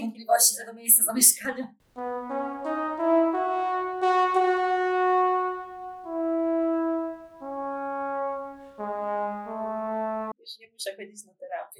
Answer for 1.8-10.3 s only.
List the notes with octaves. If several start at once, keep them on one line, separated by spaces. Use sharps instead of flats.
B3
C#4
D#4
E4
F#4
F#4
F#4
E4
C#4
G#3
A3